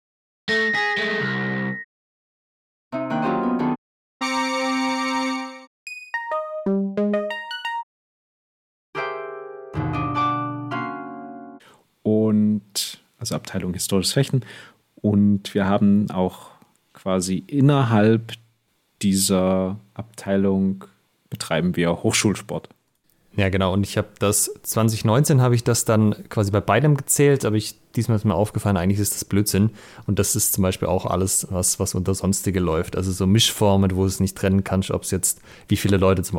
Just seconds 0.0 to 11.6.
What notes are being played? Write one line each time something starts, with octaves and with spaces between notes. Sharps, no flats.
A3 A#6
G#4 B6
G#3 A3
C2
C3 D#4
D#3 A#3 D4 G5 F#6
F#3 C#4 F4 G4 C5 D#5
B3
D#3 B3 D4 G#4 A4
C4 A#5 D6 C#7
D#7
A#5
D#5
G3
G#3
D#5
A#5
F#6
A#5
G4 G#4 A#4 C5 E5 G5
G1 D#2 B2
D4 D#5
D5 F#5 A5 D6 D7
A#3 C#4 F#4 F5 C6